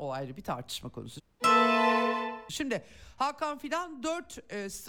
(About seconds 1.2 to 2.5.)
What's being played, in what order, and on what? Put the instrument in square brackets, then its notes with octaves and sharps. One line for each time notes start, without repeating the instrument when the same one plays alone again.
[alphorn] A#3 [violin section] A4 B4 A5 [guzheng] E5 [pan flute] C6